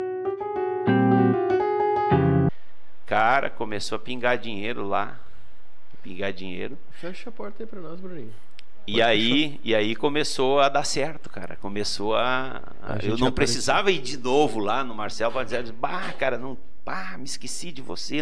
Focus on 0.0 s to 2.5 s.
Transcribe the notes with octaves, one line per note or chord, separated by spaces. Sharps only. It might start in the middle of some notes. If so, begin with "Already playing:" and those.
Already playing: F#4
G4
G#4
F#4
A#2 G3 C4 G4
G4
F#4
F4
F#4
G#4
G#4
G#4
F2 C#3 E3 G4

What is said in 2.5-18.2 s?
Cara, começou a pingar dinheiro lá. Pingar dinheiro. Fecha a porta aí pra nós, Bruninho. E aí, e aí começou a dar certo, cara. Começou a. a- A eu não apareceu. precisava ir de novo lá no Marcelo para dizer, bah, cara, não. Bah, me esqueci de você.